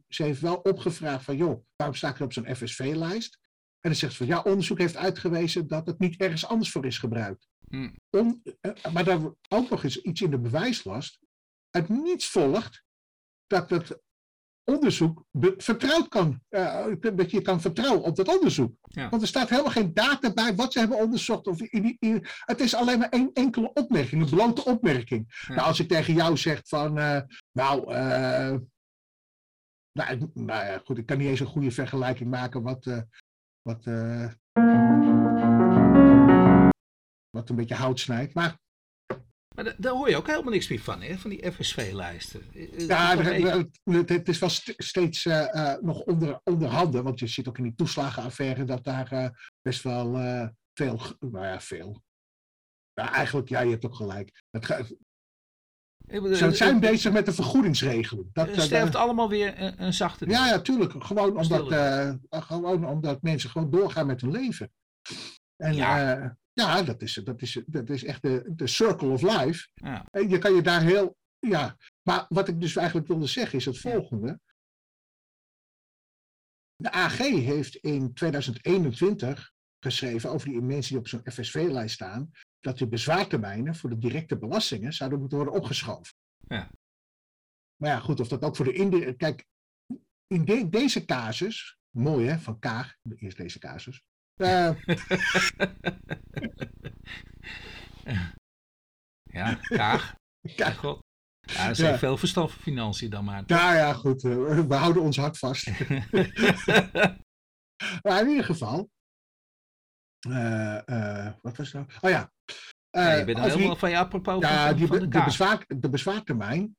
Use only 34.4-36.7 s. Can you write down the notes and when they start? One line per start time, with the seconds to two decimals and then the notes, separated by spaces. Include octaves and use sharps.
34.56 A#3
34.73 B2
34.90 D4
35.07 A#2
35.24 A#3
35.42 A#2
35.59 F#3
35.77 C#2
35.95 C#4
36.11 B2
36.28 F#3
36.46 C#2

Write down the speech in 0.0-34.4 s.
ze heeft wel opgevraagd van, joh, waarom sta ik op zo'n FSV-lijst? En dan zegt ze van, ja, onderzoek heeft uitgewezen dat het niet ergens anders voor is gebruikt. Hmm. Om, maar daar ook nog eens iets in de bewijslast uit niets volgt dat het onderzoek vertrouwd kan, uh, dat je kan vertrouwen op dat onderzoek. Want er staat helemaal geen data bij wat ze hebben onderzocht. Of in, in, het is alleen maar één enkele opmerking, een blote opmerking. Nou, als ik tegen jou zeg van, uh, nou, uh, nou, nou ja, goed, ik kan niet eens een goede vergelijking maken wat, wat,